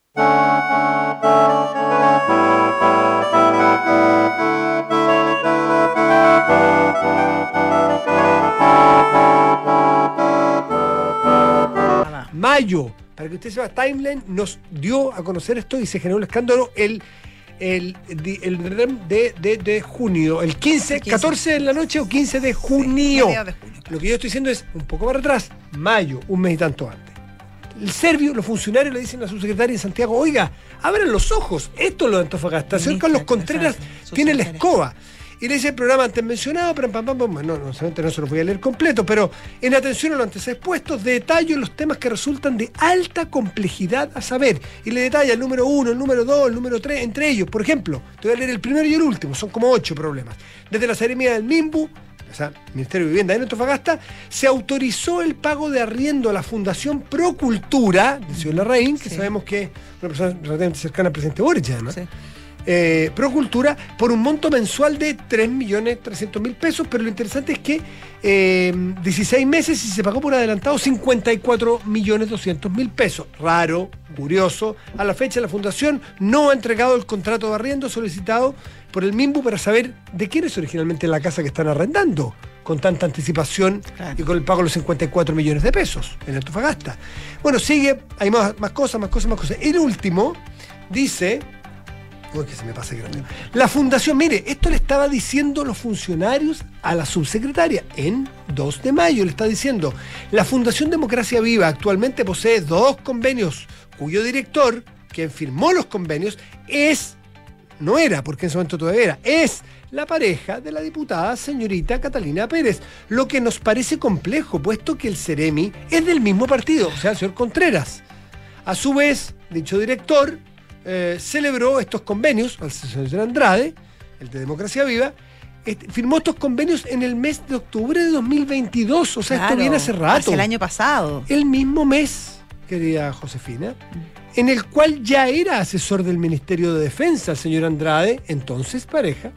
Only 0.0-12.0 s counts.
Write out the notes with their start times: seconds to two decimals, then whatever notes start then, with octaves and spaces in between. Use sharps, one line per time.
0.17 D3 A3 C#4 F#5
0.69 D3 A3 C#4
1.22 D3 A3 C#4 E5
1.48 D5
1.74 D3 A3 C#4 C#5
1.90 B4
2.01 C#5
2.27 A2 G3 B3 E4
2.80 A2 G3 B3 E4
3.21 D5
3.33 A2 G3 B3 E4 E5
3.53 E5
3.59 F#5
3.85 A2 G3 B3 E4
4.38 D3 A3 E4
4.90 D3 A3 E4 E5
5.08 C#5
5.26 C#5
5.43 D3 A3 E4 B4
5.69 B4
5.95 D3 A3 E4 F#5
6.10 G5
6.24 F#5
6.48 G2 E3 B3 D4
6.94 E5
7.01 G2 E3 B3 D4 F#5
7.17 G5
7.27 F#5
7.53 G2 E3 B3 D4 F#5
7.71 E5
7.89 D5
8.06 G2 E3 B3 D4 B4
8.17 C#5
8.23 B4
8.42 A4
8.59 D3 G3 C#4 E4
9.12 D3 G3 C#4 E4
9.64 D3 G3 C#4 E4
10.17 D3 G3 C#4 E4
10.69 E2 D3 G3 B3 A4
11.22 E2 D3 G3 B3
11.75 E2 D3 G3 B3 G4
11.88 F#4